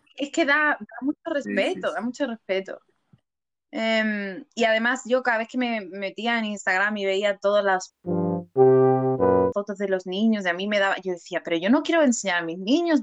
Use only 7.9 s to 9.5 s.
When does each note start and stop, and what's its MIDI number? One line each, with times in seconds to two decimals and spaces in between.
8.07 8.37 43
8.07 8.37 53
8.57 9.13 48
8.57 9.13 67
9.18 9.48 42
9.18 9.48 46
9.18 9.48 71